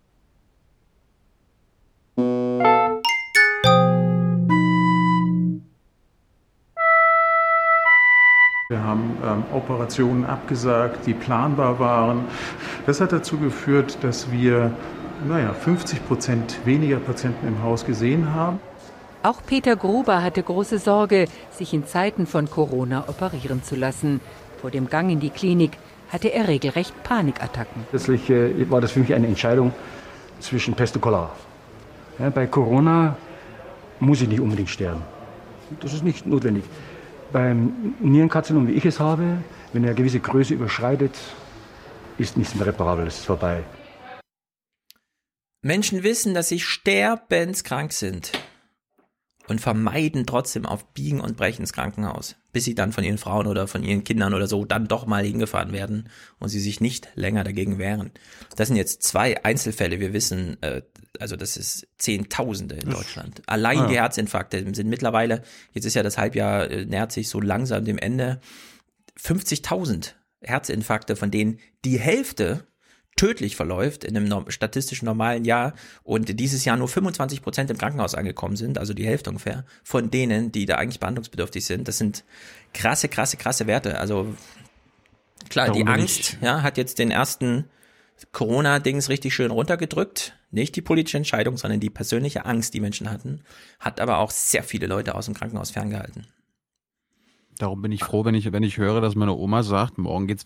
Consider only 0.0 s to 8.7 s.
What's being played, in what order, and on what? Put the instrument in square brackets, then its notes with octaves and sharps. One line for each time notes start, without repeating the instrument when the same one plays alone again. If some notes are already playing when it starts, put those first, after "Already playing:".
[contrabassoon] B2
[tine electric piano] A4 F5
[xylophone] A#5 C7
[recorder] G#4 [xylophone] F#6 A6 C#7
[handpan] B2 [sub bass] F3 [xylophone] C5 G5 D#6
[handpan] D#4 [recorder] B5
[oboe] E5
B5